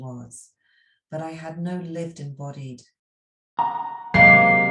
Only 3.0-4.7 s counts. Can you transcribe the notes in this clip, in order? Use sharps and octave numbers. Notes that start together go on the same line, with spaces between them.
F#5 A#5
C3 F#3 G#3 A#3 C7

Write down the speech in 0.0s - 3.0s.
was but i had no lived embodied